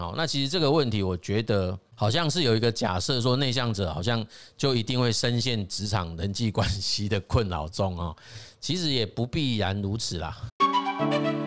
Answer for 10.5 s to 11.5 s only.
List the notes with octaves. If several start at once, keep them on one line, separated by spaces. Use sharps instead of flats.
G3 C#4 G4 C#6
B5
G5
D3 A3 E4 E5
D5
E5